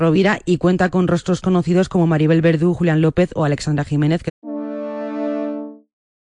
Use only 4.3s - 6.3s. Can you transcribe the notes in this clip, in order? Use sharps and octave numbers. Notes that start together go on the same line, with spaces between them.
A3 D4